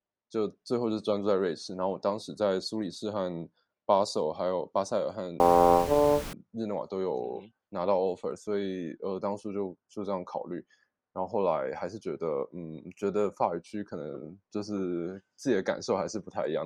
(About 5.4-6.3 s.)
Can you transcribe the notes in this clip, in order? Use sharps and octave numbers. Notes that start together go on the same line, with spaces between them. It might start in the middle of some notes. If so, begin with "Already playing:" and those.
Already playing: F2
D3